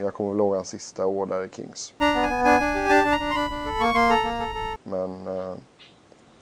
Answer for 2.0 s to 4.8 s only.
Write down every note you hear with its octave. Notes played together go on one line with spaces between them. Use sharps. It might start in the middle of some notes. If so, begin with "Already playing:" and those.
D4 A#5
B3
G#5
B3
D4 G#5
D4
G4
D4 A5
D4
A#5
D4
C6
D4 B5
D4
A4
A#3 C#6
A#3 C6
A4 A#5
A#3
A4
A4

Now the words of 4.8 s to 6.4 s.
Men eh,